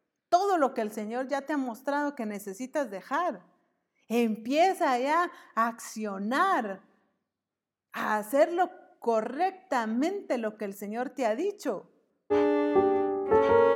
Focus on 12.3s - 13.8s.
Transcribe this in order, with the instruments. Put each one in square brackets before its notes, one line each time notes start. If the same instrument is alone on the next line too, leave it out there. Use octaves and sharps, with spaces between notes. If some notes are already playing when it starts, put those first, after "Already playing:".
Already playing: [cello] D4 [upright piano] G#4
[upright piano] G4
[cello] C#4 [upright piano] A4
[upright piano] A#4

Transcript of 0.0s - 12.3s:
todo lo que el Señor ya te ha mostrado que necesitas dejar. Empieza ya a accionar, a hacerlo correctamente lo que el Señor te ha dicho